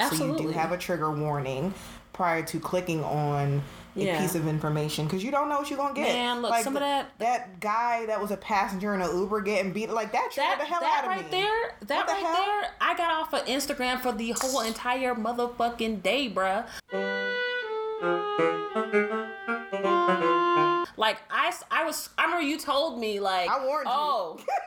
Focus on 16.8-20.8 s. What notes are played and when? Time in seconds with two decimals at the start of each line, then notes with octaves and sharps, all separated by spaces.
16.93 G3 B4
17.65 A4
18.02 F3 G#4
18.38 E3
18.75 A3 G4
18.93 G#3
19.11 A3
19.48 A#3
19.72 G3
19.84 G3 F4
20.08 F#3
20.20 E3 F4
20.56 D#3